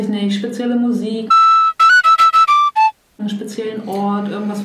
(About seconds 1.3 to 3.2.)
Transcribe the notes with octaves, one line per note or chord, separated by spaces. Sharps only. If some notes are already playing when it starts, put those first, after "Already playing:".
Already playing: E6
E6
F#6
E6
E6
E6
D6
A5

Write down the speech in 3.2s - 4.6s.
einen speziellen Ort, irgendwas,